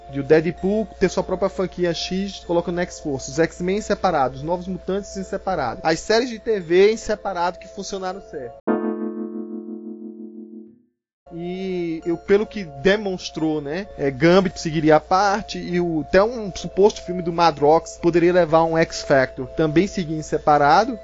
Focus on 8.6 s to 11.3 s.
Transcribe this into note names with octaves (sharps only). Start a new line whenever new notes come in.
A3 B3 D#4 F4